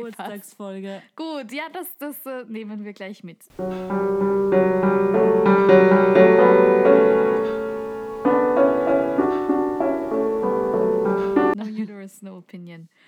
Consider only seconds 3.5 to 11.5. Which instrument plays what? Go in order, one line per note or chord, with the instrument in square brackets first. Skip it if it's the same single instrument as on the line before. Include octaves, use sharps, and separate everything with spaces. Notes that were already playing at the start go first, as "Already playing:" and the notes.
[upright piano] F#3
G3
G3
F#3
G3
F#3 A3
G3
F#3
G3
F#3 A3
G3 B3
A3 C#4
B3 D4
C#4 E4
C#4 E4
D4 F#4
D4 F#4
C#4 E4
A3 C#4
G3 B3
F#3 A3
G3
D4 F#4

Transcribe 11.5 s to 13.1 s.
No uterus, no opinion.